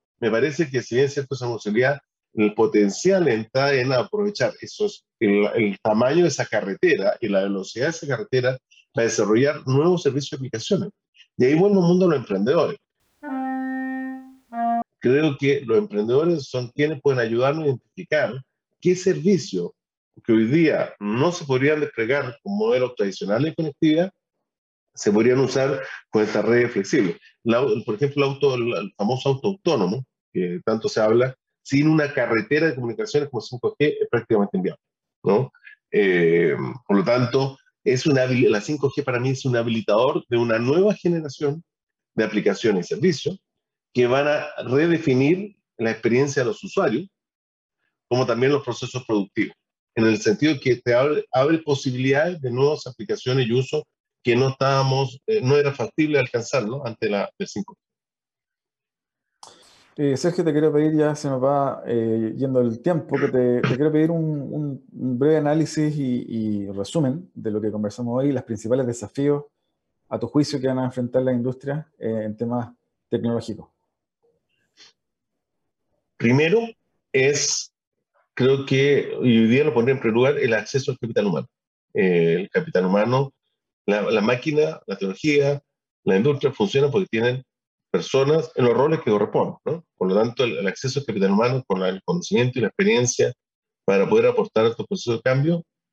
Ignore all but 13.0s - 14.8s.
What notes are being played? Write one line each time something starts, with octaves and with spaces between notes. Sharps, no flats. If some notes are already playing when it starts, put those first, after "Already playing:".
D4
C4
A#3